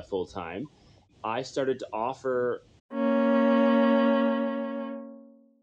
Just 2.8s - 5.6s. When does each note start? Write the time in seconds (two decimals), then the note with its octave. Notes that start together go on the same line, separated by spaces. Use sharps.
2.93 A#3 C#4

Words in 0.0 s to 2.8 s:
full time. I started to offer